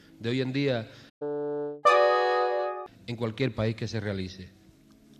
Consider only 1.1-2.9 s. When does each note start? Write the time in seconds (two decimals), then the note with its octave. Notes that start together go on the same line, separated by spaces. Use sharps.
1.22 D3
1.85 F#4 G#4 B4 D5 D#6